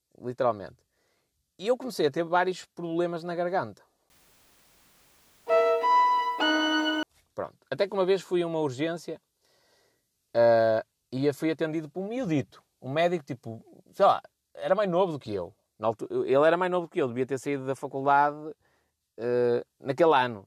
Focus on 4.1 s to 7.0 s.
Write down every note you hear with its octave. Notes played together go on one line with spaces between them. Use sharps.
A#4 E5
B5
D#4 F#6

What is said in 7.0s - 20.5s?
Pronto. Até que uma vez fui a uma urgência uh, e fui atendido por um miudito. Um médico, tipo, sei lá, era mais novo do que eu. Ele era mais novo do que eu, devia ter saído da faculdade uh, naquele ano.